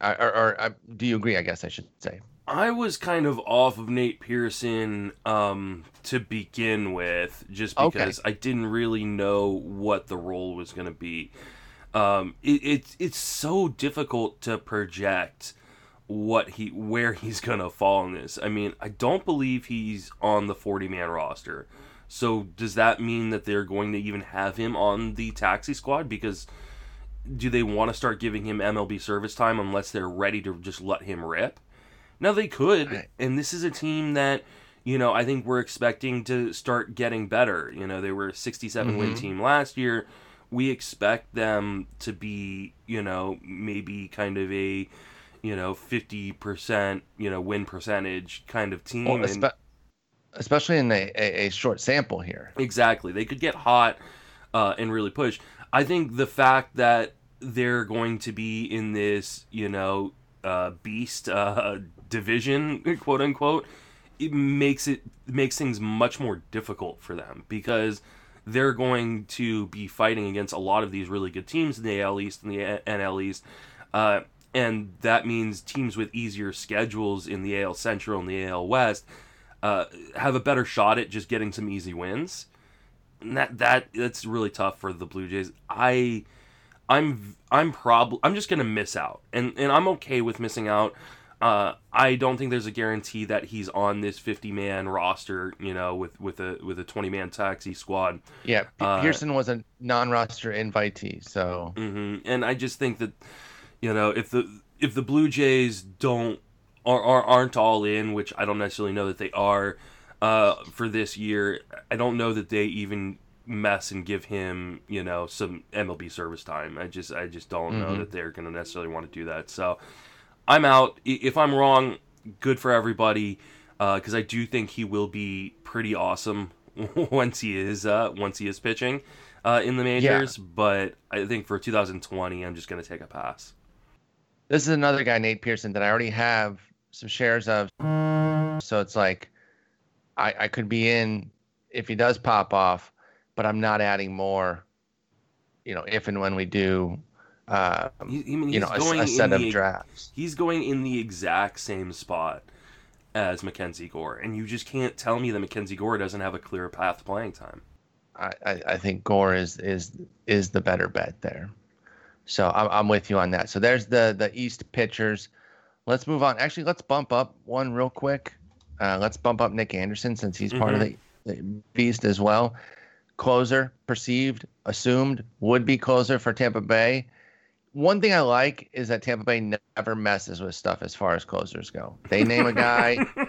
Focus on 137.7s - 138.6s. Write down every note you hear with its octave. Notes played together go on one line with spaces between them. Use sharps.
D#3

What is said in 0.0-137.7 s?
Or, or, or do you agree? I guess I should say. I was kind of off of Nate Pearson um, to begin with, just because okay. I didn't really know what the role was going to be um, it, it, it's so difficult to project what he where he's gonna fall in this. I mean, I don't believe he's on the 40 man roster. So does that mean that they're going to even have him on the taxi squad? Because do they want to start giving him MLB service time unless they're ready to just let him rip? Now they could, and this is a team that you know I think we're expecting to start getting better. You know, they were a 67 mm-hmm. win team last year we expect them to be, you know, maybe kind of a, you know, 50%, you know, win percentage kind of team. Well, espe- especially in a, a, a, short sample here. Exactly. They could get hot uh, and really push. I think the fact that they're going to be in this, you know, uh, beast uh, division, quote unquote, it makes it makes things much more difficult for them because– they're going to be fighting against a lot of these really good teams in the AL East and the NL East. Uh, and that means teams with easier schedules in the AL Central and the AL West uh, have a better shot at just getting some easy wins. And that that that's really tough for the Blue Jays. I I'm I'm probably I'm just gonna miss out, and and I'm okay with missing out. Uh, I don't think there's a guarantee that he's on this 50 man roster, you know, with with a with a 20 man taxi squad. Yeah, uh, Pearson was a non-roster invitee, so. Mm-hmm. And I just think that, you know, if the if the Blue Jays don't are, are aren't all in, which I don't necessarily know that they are, uh, for this year, I don't know that they even mess and give him, you know, some MLB service time. I just I just don't mm-hmm. know that they're going to necessarily want to do that. So I'm out. If I'm wrong, good for everybody, because uh, I do think he will be pretty awesome once he is uh, once he is pitching uh, in the majors. Yeah. But I think for 2020, I'm just going to take a pass. This is another guy, Nate Pearson, that I already have some shares of.